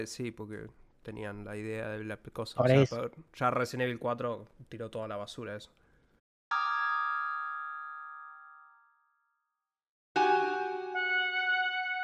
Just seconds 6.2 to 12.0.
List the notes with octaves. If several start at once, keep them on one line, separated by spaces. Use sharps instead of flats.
G5 A#5 D6 D#6 F6 G#6
F#4 G4 G#5
F#5